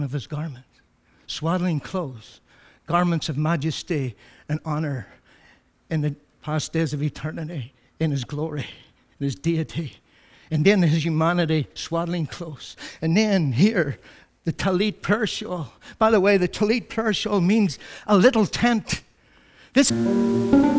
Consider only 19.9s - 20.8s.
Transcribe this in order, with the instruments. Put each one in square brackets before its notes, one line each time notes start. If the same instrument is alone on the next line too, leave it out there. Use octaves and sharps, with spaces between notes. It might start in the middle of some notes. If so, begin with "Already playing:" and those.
Already playing: [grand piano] A#2
G3
A#2
[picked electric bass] C#4
[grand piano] C4 [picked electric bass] D4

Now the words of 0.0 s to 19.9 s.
of his garments. Swaddling clothes, garments of majesty and honor in the past days of eternity, in his glory, in his deity, and then his humanity swaddling close. And then here, the Talit prayer shawl. By the way, the Talit prayer shawl means a little tent. This